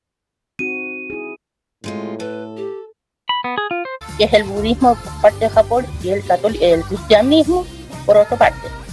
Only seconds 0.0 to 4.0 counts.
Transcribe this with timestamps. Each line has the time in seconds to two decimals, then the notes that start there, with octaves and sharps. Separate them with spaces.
0.59 C4 D#4 F#4 D#7
1.10 E4 G#4
1.84 A2 C3 G#3 F4
2.20 A4 B4
2.57 G4
3.29 B5
3.44 B3
3.58 G#4
3.71 F4
3.85 C5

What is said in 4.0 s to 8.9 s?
que es el budismo por parte de Japón y el, el cristianismo por otra parte.